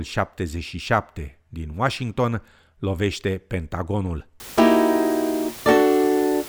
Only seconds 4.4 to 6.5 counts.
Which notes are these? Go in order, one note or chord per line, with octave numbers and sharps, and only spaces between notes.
A#3 D#4 E4 F#4 G4
D4 F#4 A4 D5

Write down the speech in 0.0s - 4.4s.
77 din Washington, lovește Pentagonul.